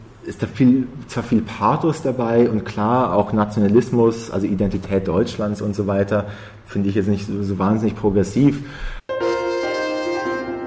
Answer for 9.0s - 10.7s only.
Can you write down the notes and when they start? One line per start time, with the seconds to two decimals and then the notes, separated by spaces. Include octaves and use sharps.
9.09 C5
9.20 F4 A#4 C5
9.63 D#4 G4
10.06 F4
10.15 G4
10.25 C4 F4
10.48 C4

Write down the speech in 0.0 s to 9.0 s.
ist da viel, zwar viel Pathos dabei und klar auch Nationalismus, also Identität Deutschlands und so weiter, finde ich jetzt nicht so, so, wahnsinnig progressiv,